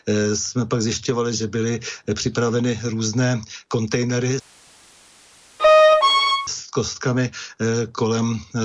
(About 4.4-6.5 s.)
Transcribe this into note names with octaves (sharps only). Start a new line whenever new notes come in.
D#5
C#6